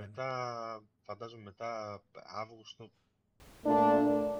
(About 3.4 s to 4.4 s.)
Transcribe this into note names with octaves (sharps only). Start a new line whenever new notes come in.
A#2 A3 D4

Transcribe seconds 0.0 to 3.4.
Μετά, φαντάζομαι μετά Αύγουστο.